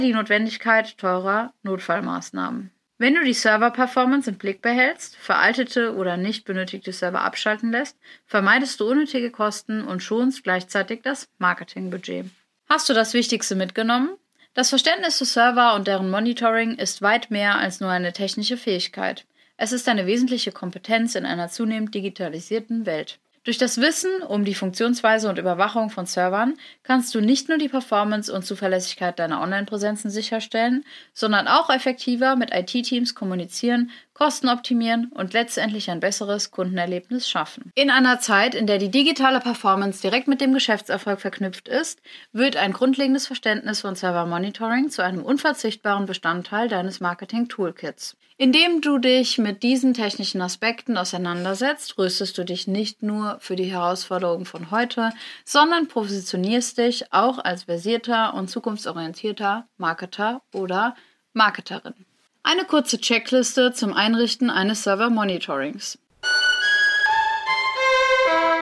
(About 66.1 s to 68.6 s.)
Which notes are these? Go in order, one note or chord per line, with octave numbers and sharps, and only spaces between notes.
F#6
G#6
A5
C6
C5
E4